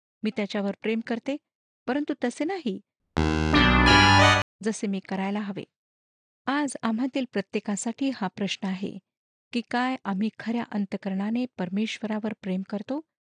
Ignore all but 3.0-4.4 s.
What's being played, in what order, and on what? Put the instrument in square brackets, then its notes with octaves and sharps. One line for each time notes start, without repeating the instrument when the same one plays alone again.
[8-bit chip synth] D#2
[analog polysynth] B1 D4
[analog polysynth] G2 D4 B5 [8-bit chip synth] G#5 F6
[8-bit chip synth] D5 D#5 F#5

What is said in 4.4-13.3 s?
जसे मी करायला हवे. आज आम्हातील प्रत्येकासाठी हा प्रश्न आहे की काय आम्ही खऱ्या अंतकरणाने परमेश्वरावर प्रेम करतो?